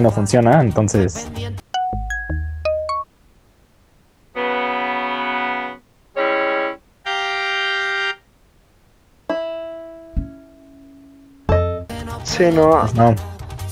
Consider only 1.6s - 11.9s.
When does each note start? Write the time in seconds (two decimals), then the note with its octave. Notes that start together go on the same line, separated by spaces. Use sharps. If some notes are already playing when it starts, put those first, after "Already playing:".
1.74 F#5
1.93 G#1
2.10 G#6
2.30 D#2
2.65 D#5
2.89 C#6
4.36 C#3 F#3 B3
6.17 G3 G#3 C#4 E4 C#5
7.06 G4 F5 G5 A#5 G6
9.29 E4
10.17 C#4
11.49 F2 A4 D#5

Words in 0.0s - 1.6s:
no funciona, entonces...